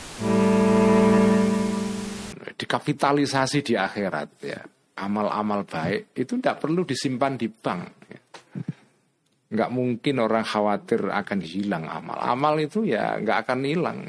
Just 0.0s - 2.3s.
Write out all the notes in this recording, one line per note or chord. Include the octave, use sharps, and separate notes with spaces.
A2 G3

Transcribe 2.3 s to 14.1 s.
dikapitalisasi di akhirat ya. Amal-amal baik itu tidak perlu disimpan di bank. Ya. Nggak mungkin orang khawatir akan hilang amal. Amal itu ya nggak akan hilang.